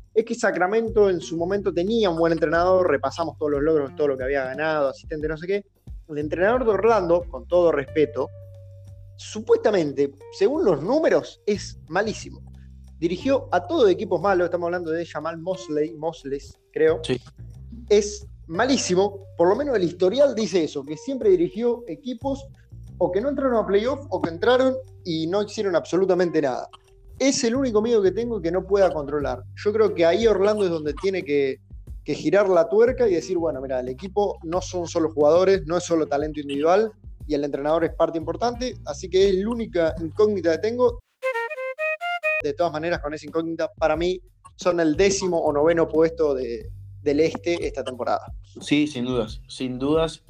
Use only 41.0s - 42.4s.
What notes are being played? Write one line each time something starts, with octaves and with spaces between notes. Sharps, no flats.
C5
A#4
D#5
C5
D#5
F5
D#5